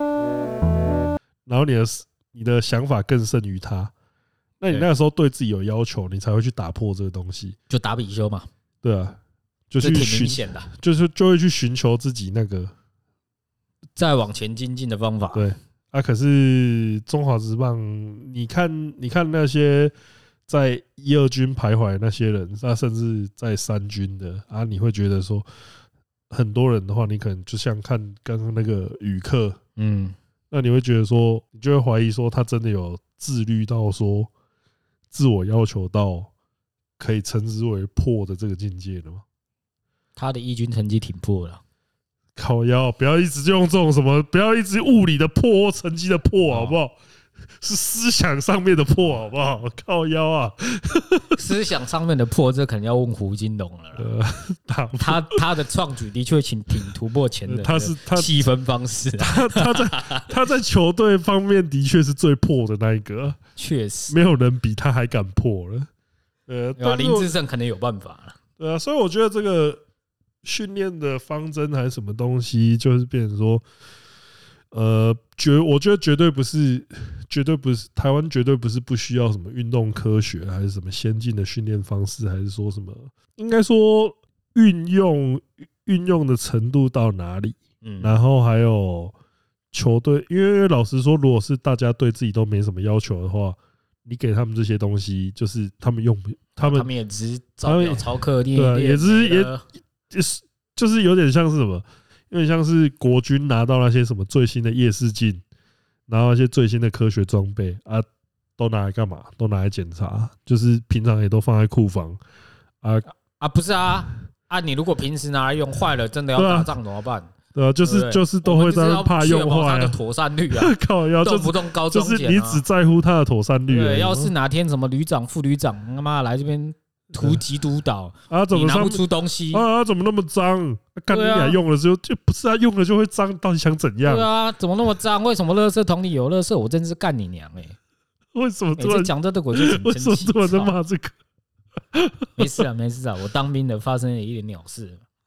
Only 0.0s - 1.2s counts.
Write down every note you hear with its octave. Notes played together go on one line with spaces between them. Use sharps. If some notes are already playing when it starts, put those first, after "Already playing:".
Already playing: D4
B2
A3
E2 B2
D4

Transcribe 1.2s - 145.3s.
然后你的你的想法更胜于他，那你那个时候对自己有要求，你才会去打破这个东西，就打比修嘛，对啊，就去寻，就是就会去寻求自己那个再往前精进的方法。对啊，可是中华职棒，你看，你看那些在一二军徘徊那些人，那甚至在三军的啊，你会觉得说，很多人的话，你可能就像看刚刚那个宇客，嗯，那你会觉得说，你就会怀疑说，他真的有自律到说，自我要求到可以称之为破的这个境界了吗？他的一军成绩挺破的，靠腰，不要一直就用这种什么，不要一直物理的破，成绩的破，好不好？是思想上面的破，好不好？靠腰啊！思想上面的破，这可能要问胡金龙了。他他他的创举的确挺挺突破前的，他是他细分方式，他他在他在球队方面的确是最破的那一个，确实没有人比他还敢破了。呃，林志胜可能有办法了。对啊，所以我觉得这个。训练的方针还是什么东西，就是变成说，呃，绝我觉得绝对不是，绝对不是台湾绝对不是不需要什么运动科学，还是什么先进的训练方式，还是说什么，应该说运用运用的程度到哪里？嗯，然后还有球队，因为老实说，如果是大家对自己都没什么要求的话，你给他们这些东西，就是他们用他们他们也只是照表操课练，对，也是也。就是就是有点像是什么，有点像是国军拿到那些什么最新的夜视镜，拿到那些最新的科学装备啊，都拿来干嘛？都拿来检查，就是平常也都放在库房啊啊，不是啊啊！你如果平时拿来用坏了，真的要打仗怎么办？对啊，就是就是都会在怕用坏它的妥善率啊， 靠，要动不动高中就是你只在乎它的妥善率。对，要是哪天什么旅长、副旅长他妈来这边。突击督导啊，怎么拿不出东西啊？怎么那么脏？干你俩用了之后就不是啊，用了就会脏，到底想怎样？对啊，怎么那么脏？为什么垃圾桶里有垃圾？我真是干你娘哎！为什么突然讲这个我就很 生气？突然在骂这个？没事啊，没事啊，我当兵的发生了一点鸟事，